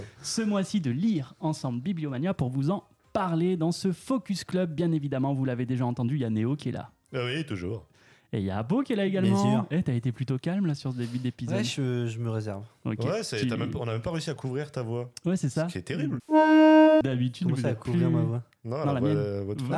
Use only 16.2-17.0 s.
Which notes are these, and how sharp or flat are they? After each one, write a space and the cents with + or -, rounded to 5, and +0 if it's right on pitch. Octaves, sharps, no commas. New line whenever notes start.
D#4 +5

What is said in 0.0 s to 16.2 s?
ce mois-ci de lire ensemble Bibliomania pour vous en parler dans ce Focus Club. Bien évidemment, vous l'avez déjà entendu, il y a Néo qui est là. Ah oui, toujours. Et il y a Abo qui est là également. Bien sûr. Et t'as été plutôt calme là sur ce début d'épisode. Ouais, je, je me réserve. Ouais, c'est- Tu- t'as même- on n'a même pas réussi à couvrir ta voix. Ouais, c'est ça. Ce qui est terrible.